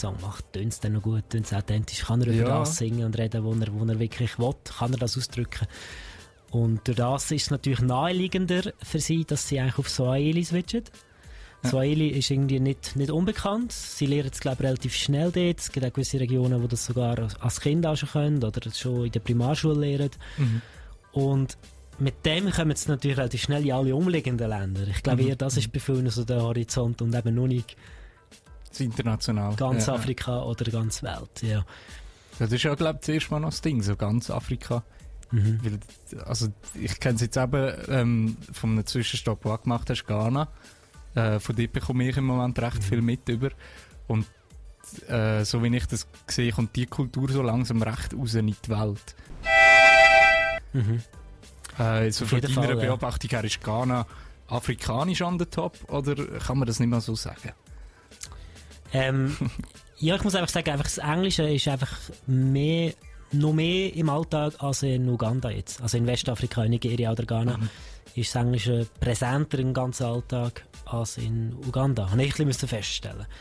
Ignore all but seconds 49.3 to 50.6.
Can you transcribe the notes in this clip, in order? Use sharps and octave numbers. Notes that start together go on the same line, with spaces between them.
E5 G5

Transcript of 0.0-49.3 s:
Song macht, tönt es dann noch gut, tönt es authentisch, kann er über Ja. das singen und reden, wo er, wo er wirklich will, kann er das ausdrücken. Und durch das ist es natürlich naheliegender für sie, dass sie eigentlich auf Swahili switchen. Swahili ist irgendwie nicht, nicht unbekannt. Sie lernen es, glaube ich, relativ schnell dort. Es gibt auch gewisse Regionen, wo das sogar als- Kind auch schon können oder schon in der Primarschule lernen. Und mit dem kommen sie natürlich relativ schnell in alle umliegenden Länder. Ich glaube, Mhm. eher das ist bei vielen so der Horizont und eben noch nicht Das international. ganz Ja, ja. Afrika oder ganz Welt. Ja. Das ist ja, glaube ich, das erste Mal noch das Ding, so ganz Afrika. Mhm. Weil, also, ich kenne es jetzt eben ähm, von einem Zwischenstopp, den du gemacht hast, Ghana. Äh, von dort bekomme ich im Moment recht viel mit über. Und äh, so wie ich das sehe, kommt die Kultur so langsam recht raus in die Welt.